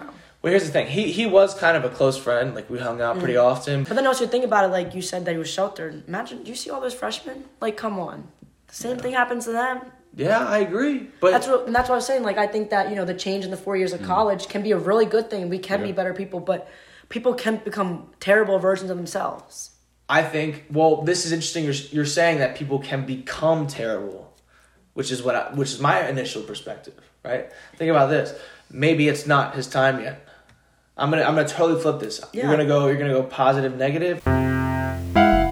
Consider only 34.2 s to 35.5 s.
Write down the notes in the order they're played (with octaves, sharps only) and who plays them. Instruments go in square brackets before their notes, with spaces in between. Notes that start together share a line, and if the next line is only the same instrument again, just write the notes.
[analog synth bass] F2 [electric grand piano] C3
[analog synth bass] G#3 [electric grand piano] E4 F5 F#5
[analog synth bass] F#1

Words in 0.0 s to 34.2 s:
know. Well, here's the thing. He he was kind of a close friend. Like we hung out pretty Mm. often. But then also think about it, like you said that he was sheltered. Imagine, do you see all those freshmen? Like, come on, the same thing happens to them. Yeah, I agree. But That's what, and that's what I was saying. Like, I think that you know the change in the four years of college can be a really good thing. We can be better people, but people can become terrible versions of themselves. I think well, this is interesting. You're you're saying that people can become terrible, which is what I, which is my initial perspective, right? Think about this. Maybe it's not his time yet. I'm gonna I'm gonna totally flip this. You're gonna go you're gonna go positive negative,